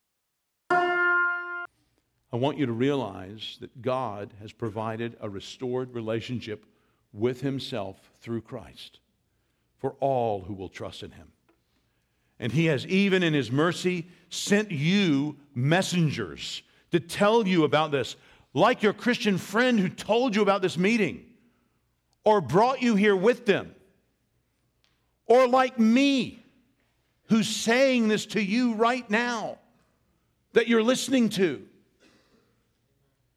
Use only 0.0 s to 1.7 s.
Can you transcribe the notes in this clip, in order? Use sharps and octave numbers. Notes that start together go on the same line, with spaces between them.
F4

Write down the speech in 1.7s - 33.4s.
I want you to realize that God has provided a restored relationship with Himself through Christ for all who will trust in Him. And He has, even in His mercy, sent you messengers to tell you about this, like your Christian friend who told you about this meeting or brought you here with them, or like me who's saying this to you right now that you're listening to.